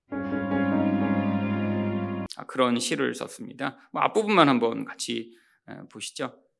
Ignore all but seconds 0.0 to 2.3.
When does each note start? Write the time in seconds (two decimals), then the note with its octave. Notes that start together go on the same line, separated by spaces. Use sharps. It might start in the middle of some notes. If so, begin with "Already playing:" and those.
0.11 G#2 G3 C4 C#4 F4
0.32 C#4
0.51 C#4
0.71 D#4
1.01 C#4